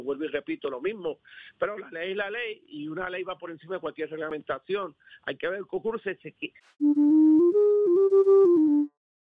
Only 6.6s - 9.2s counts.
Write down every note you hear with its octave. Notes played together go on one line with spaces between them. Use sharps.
D4
D4
D#4
F4
G#4
F4
G4
G4
G4
F4
D#4
D4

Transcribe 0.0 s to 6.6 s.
y vuelvo y repito lo mismo, pero la ley es la ley y una ley va por encima de cualquier reglamentación. Hay que ver qué ocurre si,